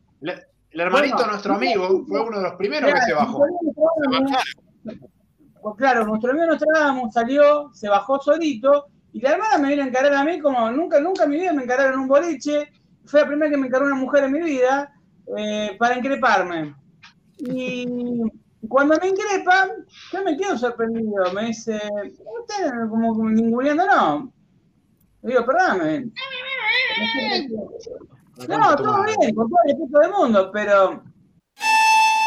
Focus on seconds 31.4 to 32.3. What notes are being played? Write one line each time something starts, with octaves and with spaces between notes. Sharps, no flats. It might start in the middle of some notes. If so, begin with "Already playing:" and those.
G#5 A5